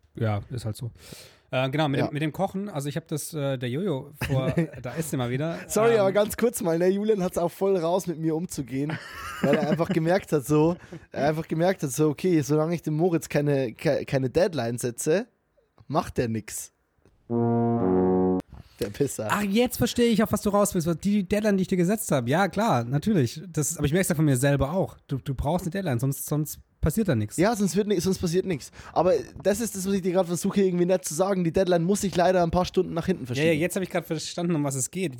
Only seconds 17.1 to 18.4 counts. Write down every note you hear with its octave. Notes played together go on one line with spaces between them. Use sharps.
A#2
F#2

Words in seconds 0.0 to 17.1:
Ja, ist halt so. Äh, genau, mit, Ja. dem, mit dem Kochen, also ich habe das, äh, der Jojo vor, da ist er mal wieder. Sorry, Ähm, aber ganz kurz mal, ne, Julian hat es auch voll raus, mit mir umzugehen, weil er einfach gemerkt hat, so, er einfach gemerkt hat, so, okay, solange ich dem Moritz keine, ke keine Deadline setze, macht der nix.